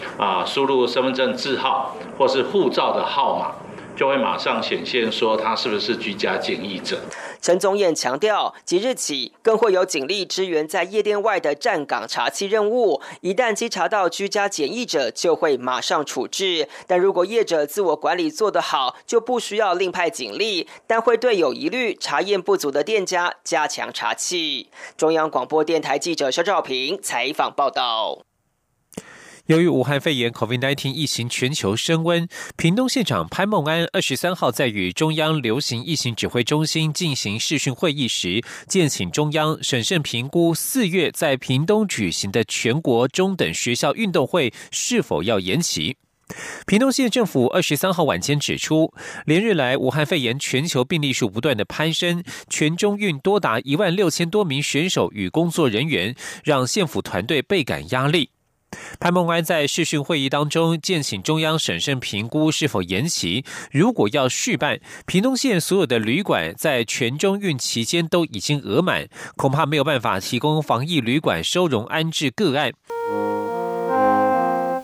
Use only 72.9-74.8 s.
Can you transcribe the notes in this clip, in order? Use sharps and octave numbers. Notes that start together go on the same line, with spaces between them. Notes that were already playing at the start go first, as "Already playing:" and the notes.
Already playing: A#4
G#2
F3 A#3
G#2 C4 C5
F3 A#3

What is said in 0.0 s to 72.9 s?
啊输入身份证字号或是护照的号码，就会马上显现说他是不是居家检疫者。陈宗彦强调，即日起更会有警力支援在夜店外的站岗查缉任务，一旦稽查到居家检疫者，就会马上处置。但如果业者自我管理做得好，就不需要另派警力，但会对有疑虑、查验不足的店家加强查缉。中央广播电台记者肖兆平采访报道。由于武汉肺炎 （COVID-19） 疫情全球升温，屏东县长潘孟安二十三号在与中央流行疫情指挥中心进行视讯会议时，建请中央审慎评估四月在屏东举行的全国中等学校运动会是否要延期。屏东县政府二十三号晚间指出，连日来武汉肺炎全球病例数不断的攀升，全中运多达一万六千多名选手与工作人员，让县府团队倍感压力。潘孟安在视讯会议当中，建请中央审慎评估是否延期。如果要续办，屏东县所有的旅馆在全中运期间都已经额满，恐怕没有办法提供防疫旅馆收容安置个案，